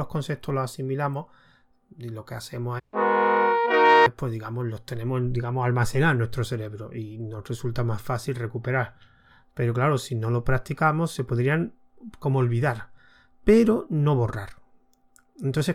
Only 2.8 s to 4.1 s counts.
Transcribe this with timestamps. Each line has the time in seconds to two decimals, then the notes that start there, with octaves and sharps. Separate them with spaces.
2.95 G#3 B3 F#4 A#4
3.66 A#3 D#4 F#4 A#4